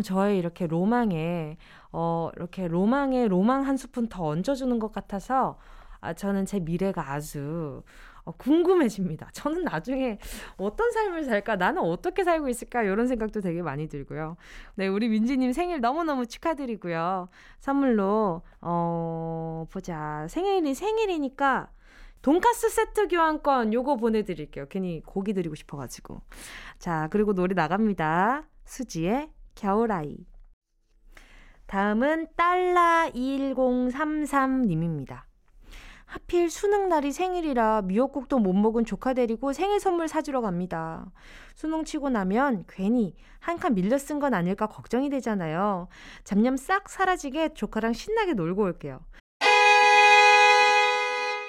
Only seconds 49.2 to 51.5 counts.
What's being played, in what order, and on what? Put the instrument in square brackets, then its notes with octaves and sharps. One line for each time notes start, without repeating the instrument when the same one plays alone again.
[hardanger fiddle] G#4 B4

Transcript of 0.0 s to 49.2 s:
저의 이렇게 로망에, 어, 이렇게 로망에 로망 한 스푼 더 얹어주는 것 같아서, 아, 저는 제 미래가 아주, 어, 궁금해집니다. 저는 나중에 어떤 삶을 살까? 나는 어떻게 살고 있을까? 이런 생각도 되게 많이 들고요. 네, 우리 민지님 생일 너무너무 축하드리고요. 선물로, 어, 보자. 생일이 생일이니까, 돈가스 세트 교환권 요거 보내드릴게요. 괜히 고기 드리고 싶어가지고. 자, 그리고 노래 나갑니다. 수지의 겨울아이. 다음은 달라1033님입니다. 하필 수능 날이 생일이라 미역국도 못 먹은 조카 데리고 생일 선물 사주러 갑니다. 수능 치고 나면 괜히 한칸 밀려 쓴건 아닐까 걱정이 되잖아요. 잡념 싹 사라지게 조카랑 신나게 놀고 올게요.